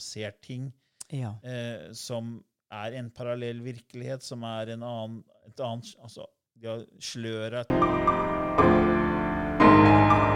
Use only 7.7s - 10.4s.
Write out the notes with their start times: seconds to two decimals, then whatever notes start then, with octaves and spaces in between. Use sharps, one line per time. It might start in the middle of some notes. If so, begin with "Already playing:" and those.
Already playing: C2 C3 F3 C4 D#4
7.82 D6
8.07 D6
8.58 D2 D3 F3 C4 D6
9.60 A#1 G#2 D#3 A#3 D#4 C6
9.85 G#5
10.10 D6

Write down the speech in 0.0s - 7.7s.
ser ting Ja. eh, som er en parallell virkelighet, som er en annen, et annet altså, de har Sløret er